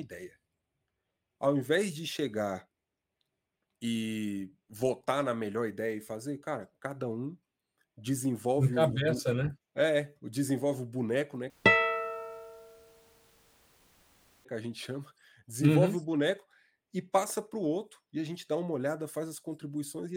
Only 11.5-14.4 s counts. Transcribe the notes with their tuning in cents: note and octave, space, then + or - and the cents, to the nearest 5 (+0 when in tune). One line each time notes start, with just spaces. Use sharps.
A#4 -40 E5 +0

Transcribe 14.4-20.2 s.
Que a gente chama. Desenvolve uhum. o boneco e passa para o outro, e a gente dá uma olhada, faz as contribuições, e